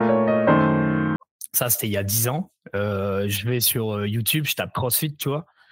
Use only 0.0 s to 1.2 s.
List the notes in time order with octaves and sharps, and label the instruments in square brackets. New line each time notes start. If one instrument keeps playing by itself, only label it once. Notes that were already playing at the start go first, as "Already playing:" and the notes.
Already playing: [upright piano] A#2 A3 A#4
C#5
D#5
F#2 D#3 A3 C5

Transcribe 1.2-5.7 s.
ça, c'était il y a 10 ans. Euh, je vais sur euh, YouTube, je tape CrossFit, tu vois.